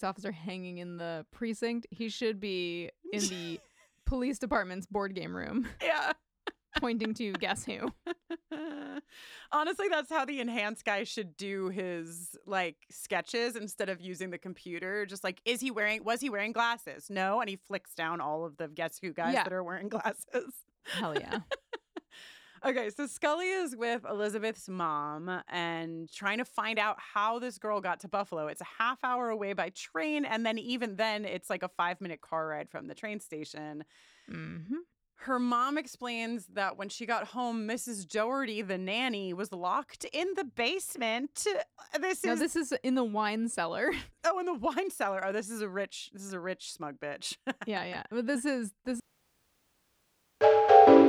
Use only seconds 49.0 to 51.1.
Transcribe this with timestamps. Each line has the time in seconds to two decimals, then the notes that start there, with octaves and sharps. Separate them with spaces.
50.41 A4 D5 D#5 G#5
50.68 G#4 A4 B4 C#5 F5 G5
50.87 C#4 E4 G4 A4 C5 D5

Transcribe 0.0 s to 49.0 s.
officer hanging in the precinct, he should be in the police department's board game room Yeah. Pointing to guess who. Honestly, that's how the enhanced guy should do his like sketches instead of using the computer. Just like, is he wearing was he wearing glasses? No. And he flicks down all of the guess who guys Yeah. that are wearing glasses. Hell yeah. Okay, so Scully is with Elizabeth's mom and trying to find out how this girl got to Buffalo. It's a half hour away by train, and then even then, it's like a five minute car ride from the train station. hmm Her mom explains that when she got home, Mrs. Doherty, the nanny, was locked in the basement. This No, is this is in the wine cellar. oh, in the wine cellar. Oh, this is a rich. This is a rich smug bitch. yeah, yeah. But this is this